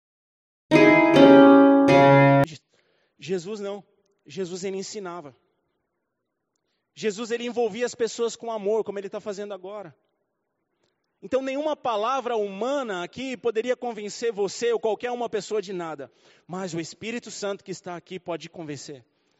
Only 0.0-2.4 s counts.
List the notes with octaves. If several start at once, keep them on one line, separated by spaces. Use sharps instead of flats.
D#4 E4 G#4
C#4 G4
C#3 G#4